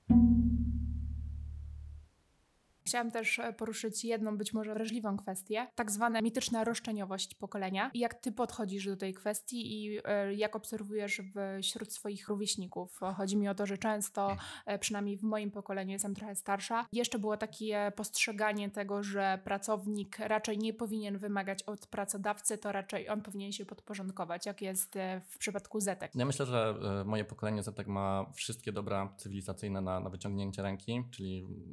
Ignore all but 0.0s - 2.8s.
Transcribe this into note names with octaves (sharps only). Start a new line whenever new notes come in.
D1 A#3 B3